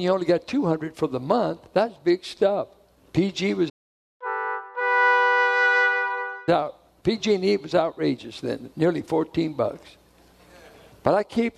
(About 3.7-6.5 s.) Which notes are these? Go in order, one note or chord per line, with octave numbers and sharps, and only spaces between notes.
G4 A4 B4
G4 B4